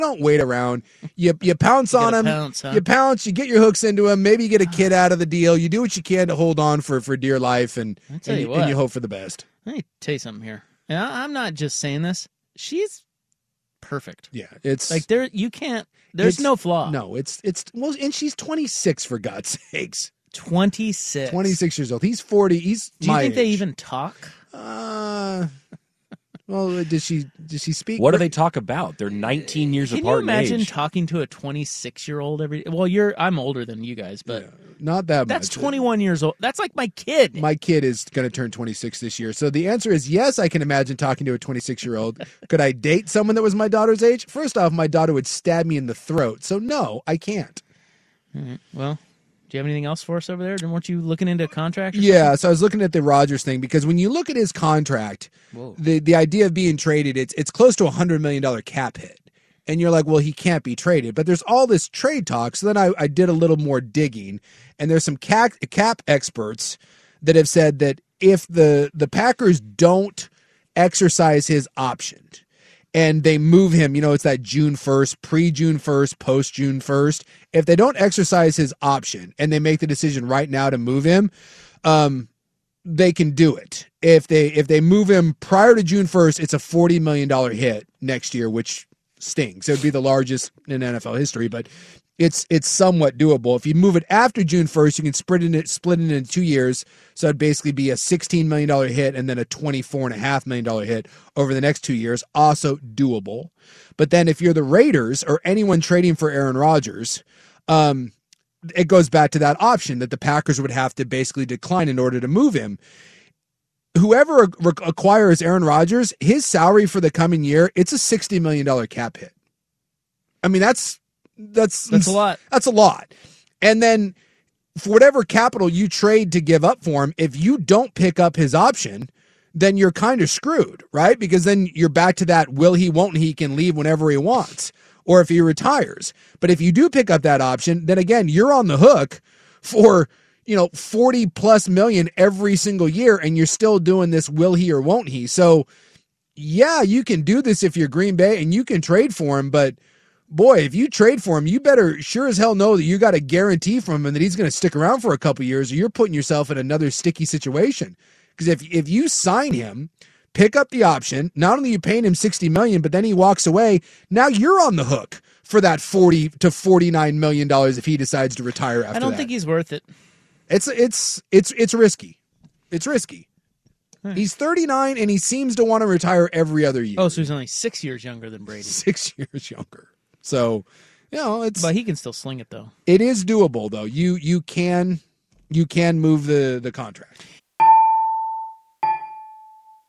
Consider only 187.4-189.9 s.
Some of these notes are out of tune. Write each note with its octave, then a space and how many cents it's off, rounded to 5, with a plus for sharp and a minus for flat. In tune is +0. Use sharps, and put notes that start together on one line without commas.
A5 +20
A5 -20